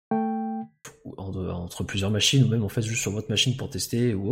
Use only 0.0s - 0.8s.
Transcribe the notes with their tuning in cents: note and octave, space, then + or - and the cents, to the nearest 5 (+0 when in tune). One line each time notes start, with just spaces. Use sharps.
A3 +15 G5 +0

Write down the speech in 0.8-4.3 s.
en- entre plusieurs machines ou même en fait juste sur votre machine pour tester ou